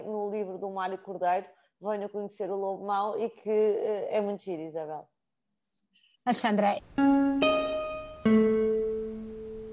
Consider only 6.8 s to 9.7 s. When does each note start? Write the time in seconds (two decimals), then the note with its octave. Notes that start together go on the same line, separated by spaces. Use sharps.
6.98 C#4
7.42 D#5
8.25 A3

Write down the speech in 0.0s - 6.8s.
no livro do Mário Cordeiro, Venha Conhecer o Lobo Mau, e que uh, é muito giro, Isabel. Alexandra,